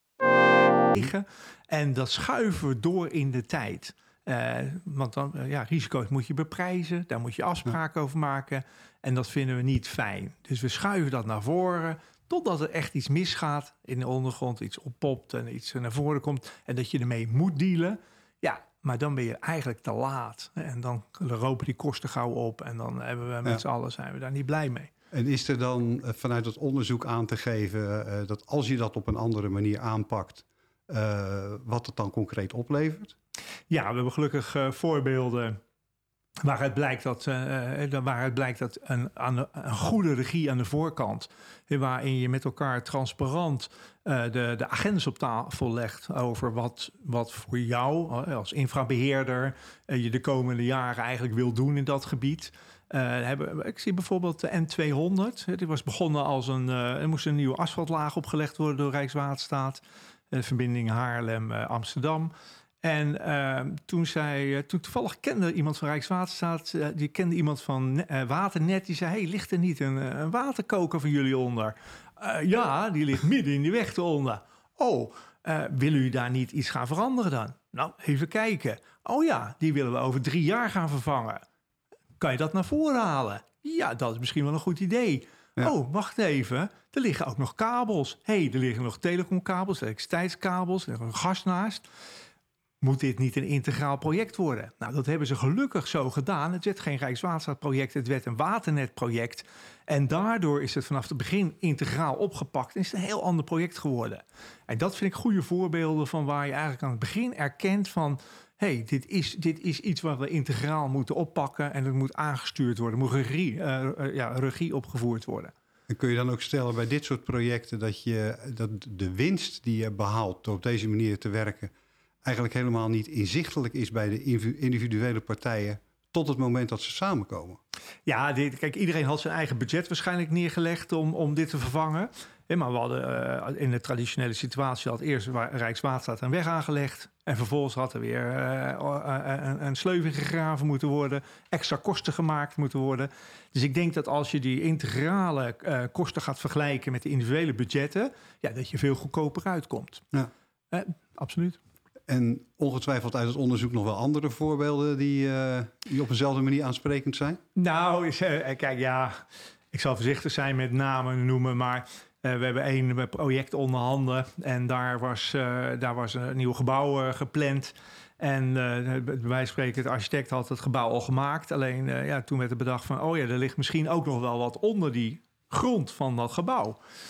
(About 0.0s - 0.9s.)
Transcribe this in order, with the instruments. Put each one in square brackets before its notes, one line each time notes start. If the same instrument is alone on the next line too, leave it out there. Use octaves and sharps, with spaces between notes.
[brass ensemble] C3 F3 A#3 D4 G4 [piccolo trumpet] C5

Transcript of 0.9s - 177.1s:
liggen. En dat schuiven we door in de tijd. Want dan, ja, risico's moet je beprijzen, daar moet je afspraken over maken. En dat vinden we niet fijn. Dus we schuiven dat naar voren, totdat er echt iets misgaat in de ondergrond, iets oppopt en iets naar voren komt. En dat je ermee moet dealen. Ja, maar dan ben je eigenlijk te laat. En dan lopen die kosten gauw op. En dan hebben we met ja. z'n allen zijn we daar niet blij mee. En is er dan eh, vanuit het onderzoek aan te geven uh, dat als je dat op een andere manier aanpakt, uh, wat het dan concreet oplevert? Ja, we hebben gelukkig voorbeelden Waaruit blijkt dat, uh, waaruit blijkt dat een, een goede regie aan de voorkant, waarin je met elkaar transparant uh, de, de agendas op tafel legt over wat, wat voor jou als infrabeheerder uh, je de komende jaren eigenlijk wil doen in dat gebied. hebben, ik zie bijvoorbeeld de N200. Die was begonnen als een. er moest een nieuwe asfaltlaag opgelegd worden door Rijkswaterstaat. De verbinding Haarlem-Amsterdam. En uh, toen zij, eh, toen toevallig kende iemand van Rijkswaterstaat, uh, die kende iemand van uh, Waternet, die zei: Hey, ligt er niet een, een waterkoker van jullie onder? ja, die ligt midden in die weg eronder. Oh, willen jullie daar niet iets gaan veranderen dan? Nou, even kijken. Oh ja, die willen we over drie jaar gaan vervangen. Kan je dat naar voren halen? Ja, dat is misschien wel een goed idee. Oh, wacht even. Er liggen ook nog kabels. hey, er liggen nog telecomkabels, elektriciteitskabels, er gas naast moet dit niet een integraal project worden? Nou, dat hebben ze gelukkig zo gedaan. Het werd geen Rijkswaterstaatproject, het werd een waternetproject. En daardoor is het vanaf het begin integraal opgepakt en is het een heel ander project geworden. En dat vind ik goede voorbeelden van waar je eigenlijk aan het begin erkent van... hey, dit is, dit is iets wat we integraal moeten oppakken en het moet aangestuurd worden. moet regie, uh, ja, regie opgevoerd worden. En kun je dan ook stellen bij dit soort projecten dat, je, dat de winst die je behaalt door op deze manier te werken eigenlijk helemaal niet inzichtelijk is bij de individuele partijen tot het moment dat ze samenkomen. Ja, dit, kijk, iedereen had zijn eigen budget waarschijnlijk neergelegd om, om dit te vervangen. maar we hadden uh, in de traditionele situatie had eerst Rijkswaterstaat een weg aangelegd. En vervolgens had er weer uh, een, een sleuving gegraven moeten worden. Extra kosten gemaakt moeten worden. Dus ik denk dat als je die integrale kosten gaat vergelijken met de individuele budgetten. Ja, dat je veel goedkoper uitkomt. Ja. absoluut. En ongetwijfeld uit het onderzoek nog wel andere voorbeelden die, uh, die op dezelfde manier aansprekend zijn? Nou, is, uh, kijk, ja, ik zal voorzichtig zijn met namen noemen, maar we hebben één project onder handen en daar was, daar was een nieuw gebouw gepland. En bij wijze van spreken, de architect had het gebouw al gemaakt. Alleen ja, toen werd er bedacht van, oh ja, er ligt misschien ook nog wel wat onder die grond van dat gebouw.